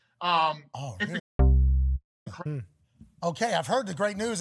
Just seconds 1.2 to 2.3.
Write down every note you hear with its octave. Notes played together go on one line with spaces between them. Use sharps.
C2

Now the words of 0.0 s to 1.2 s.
Um, Oh, it's really?